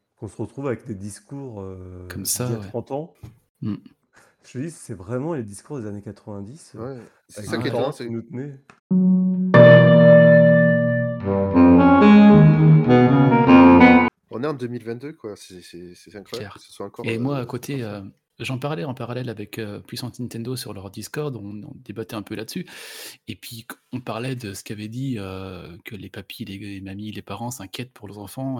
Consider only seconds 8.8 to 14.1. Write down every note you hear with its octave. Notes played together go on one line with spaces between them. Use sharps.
F#3
B2 E3 A#3 D5
G2
F2
C#4
G#3
D#2
D#2
B2
C#3
A#3
F2
B3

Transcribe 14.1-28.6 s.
on est en 2022, quoi. C'est incroyable Clair. que ce soit encore. Et euh, moi, à côté, euh, j'en parlais en parallèle avec euh, Puissance Nintendo sur leur Discord, on, on débattait un peu là-dessus. Et puis, on parlait de ce qu'avait dit euh, que les papis, les, les mamies, les parents s'inquiètent pour leurs enfants.